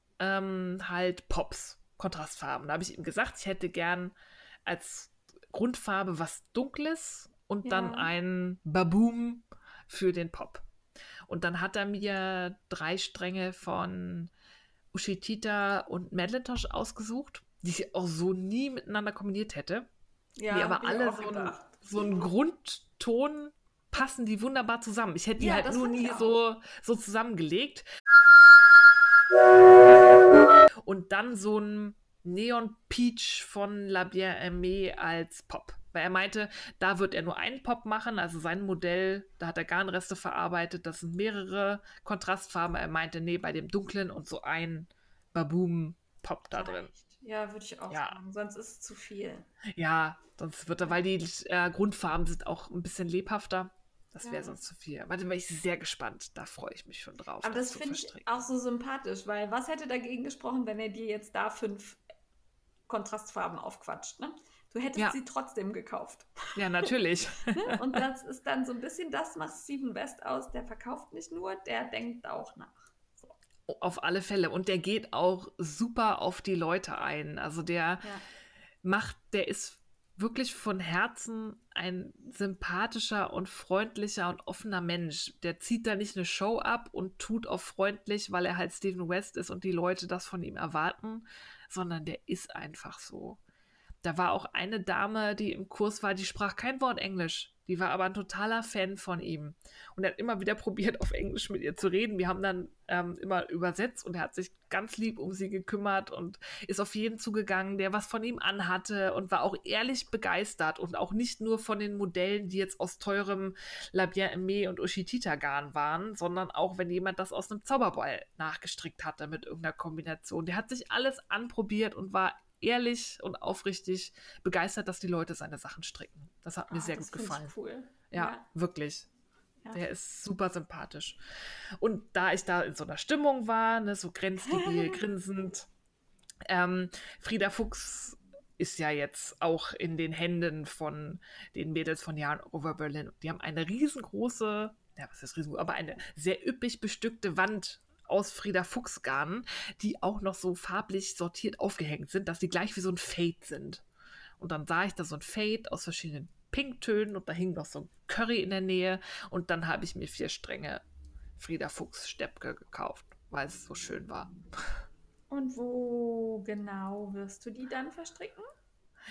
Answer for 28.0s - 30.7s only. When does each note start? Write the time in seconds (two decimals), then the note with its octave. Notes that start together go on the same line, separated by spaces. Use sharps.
28.08 F6 G#6
29.31 F#4 B4 D5 D#5
30.30 D4 G#4 D#5 F6
30.47 D#5 E5 E6